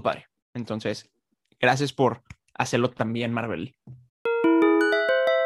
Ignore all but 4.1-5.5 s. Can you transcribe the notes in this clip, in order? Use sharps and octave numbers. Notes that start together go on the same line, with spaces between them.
A#4
E4
G#4
F#6
E5
C5
E5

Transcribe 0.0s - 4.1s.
padre. Entonces, gracias por hacerlo también, Marvel.